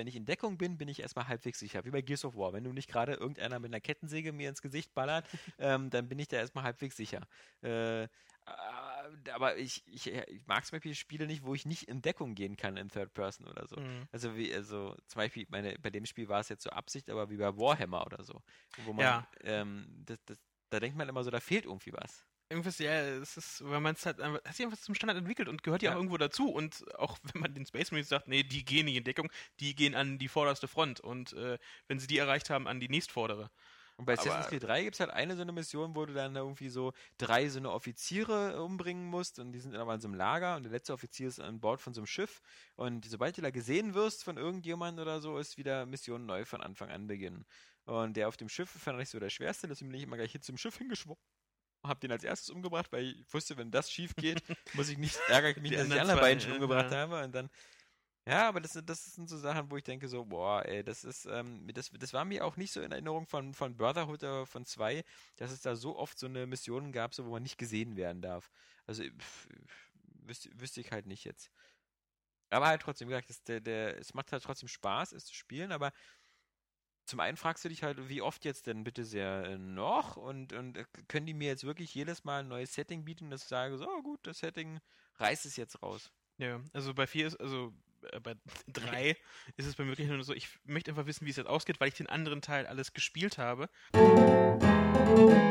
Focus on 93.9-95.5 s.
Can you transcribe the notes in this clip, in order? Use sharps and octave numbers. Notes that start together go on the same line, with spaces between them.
A2 F#3 A3
A3
C4
C4
E2 C3 E3 G#3
C4
A3
A3
C4
E3 G#3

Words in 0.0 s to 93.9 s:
wenn ich in Deckung bin, bin ich erstmal halbwegs sicher, wie bei Gears of War. Wenn du nicht gerade irgendeiner mit einer Kettensäge mir ins Gesicht ballert, ähm, dann bin ich da erstmal halbwegs sicher. Äh, äh, aber ich, ich, ich mag zum Beispiel Spiele nicht, wo ich nicht in Deckung gehen kann in Third Person oder so. Mhm. Also wie, also zum Beispiel, meine, bei dem Spiel war es jetzt so Absicht, aber wie bei Warhammer oder so. Wo man, Ja. ähm, das, das, da denkt man immer so, da fehlt irgendwie was. Irgendwas, ja, es ist, weil man es halt, einfach- hat sich einfach zum Standard entwickelt und gehört ja, Ja. auch irgendwo dazu. Und auch wenn man den Space Marines sagt, nee, die gehen nicht in Deckung, die gehen an die vorderste Front und äh, wenn sie die erreicht haben, an die nächstvordere. Und bei Assassin's Creed 3 gibt es halt eine so eine Mission, wo du dann irgendwie so drei so eine Offiziere umbringen musst und die sind aber in so einem Lager und der letzte Offizier ist an Bord von so einem Schiff und sobald du da gesehen wirst von irgendjemandem oder so, ist wieder Mission neu von Anfang an beginnen. Und der auf dem Schiff fand ich so der schwerste, deswegen bin ich immer gleich hier zum Schiff hingeschwommen. Hab den als erstes umgebracht, weil ich wusste, wenn das schief geht, muss ich nicht ärgere ich mich, dass ich die anderen beiden schon umgebracht ja. habe und dann ja, aber das, sind- das sind so Sachen, wo ich denke so, boah, ey, das ist, ähm, das, das war mir auch nicht so in Erinnerung von, von Brotherhood oder von 2, dass es da so oft so eine Mission gab, so, wo man nicht gesehen werden darf. Also, pff, wüsste, wüsste ich halt nicht jetzt. Aber halt trotzdem, wie gesagt, das, der, der, es macht halt trotzdem Spaß, es zu spielen, aber zum einen fragst du dich halt, wie oft jetzt denn bitte sehr äh, noch und, und äh, können die mir jetzt wirklich jedes Mal ein neues Setting bieten, dass ich sage, so oh, gut, das Setting reißt es jetzt raus. Ja, also bei vier ist, also äh, bei drei ist es bei mir wirklich nur so, ich möchte einfach wissen, wie es jetzt ausgeht, weil ich den anderen Teil alles gespielt habe